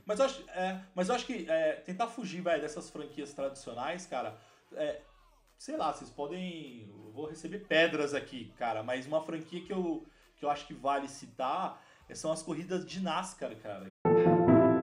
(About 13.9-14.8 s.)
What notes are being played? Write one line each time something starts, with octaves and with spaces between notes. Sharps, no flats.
F3 A4
F3 F4
C3 E4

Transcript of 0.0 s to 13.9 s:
Mas eu acho, é, mas eu acho que é, tentar fugir, velho, dessas franquias tradicionais, cara, é, sei lá, vocês podem. Eu vou receber pedras aqui, cara, mas uma franquia que eu, que eu acho que vale citar é, são as corridas de NASCAR, cara.